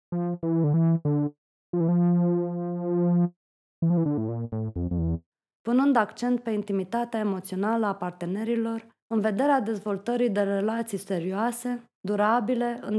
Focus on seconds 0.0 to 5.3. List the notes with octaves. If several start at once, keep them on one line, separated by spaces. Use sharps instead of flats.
F3
E3
D3
E3
D3
F3
E3
F3
E3
F3
E3
D3
A2
A#2
A2
F2
F2
E2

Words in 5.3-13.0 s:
punând accent pe intimitatea emoțională a partenerilor în vederea dezvoltării de relații serioase, durabile, în